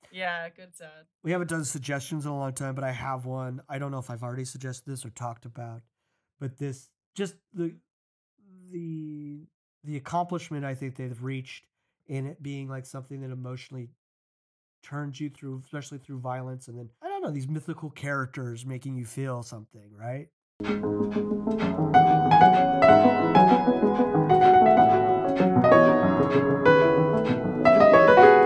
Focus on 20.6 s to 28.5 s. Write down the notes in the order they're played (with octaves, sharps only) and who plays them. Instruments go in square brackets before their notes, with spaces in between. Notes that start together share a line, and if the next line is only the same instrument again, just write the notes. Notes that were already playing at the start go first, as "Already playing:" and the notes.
Already playing: [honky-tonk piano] G#2
G#3
G#2
G#3
G#3
G#3
A3
F#2
D#3
[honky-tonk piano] E2 [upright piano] F#5
[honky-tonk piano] D#3
E2
[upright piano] G#5
[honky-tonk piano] F#3 [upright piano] F#5
[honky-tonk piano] C#4
C#4
[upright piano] E5
[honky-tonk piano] G#2 [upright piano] F#5
[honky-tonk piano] B3
E3
[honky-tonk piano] F#3 [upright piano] G#5
[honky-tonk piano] B3
B3
G#3
B3
D#3
[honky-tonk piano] F#4 [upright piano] F#5
[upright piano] F#5
[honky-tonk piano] F#4
[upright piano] F#5
[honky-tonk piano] A3 [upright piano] E5
[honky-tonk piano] A2 [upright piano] F#5
[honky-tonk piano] F#4
F#4
C#4
F#3
B2
[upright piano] D#5
[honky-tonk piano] E3 [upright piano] C#5
[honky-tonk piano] D#4
F#2
C#3
C#3
C#3
[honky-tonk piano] D#3 [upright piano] B4
[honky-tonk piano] E4
D#3
A3
B2
B1
C#4
[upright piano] E5
[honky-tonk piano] G#3 [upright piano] D#5
[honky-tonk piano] E3 [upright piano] C#5
[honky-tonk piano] G#3 [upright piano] B4
[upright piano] F#4
[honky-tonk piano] B3 [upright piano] G#4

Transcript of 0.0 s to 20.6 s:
Yeah, good sad. We haven't done suggestions in a long time, but I have one. I don't know if I've already suggested this or talked about, but this just the the the accomplishment I think they've reached in it being like something that emotionally turns you through, especially through violence, and then I don't know these mythical characters making you feel something, right?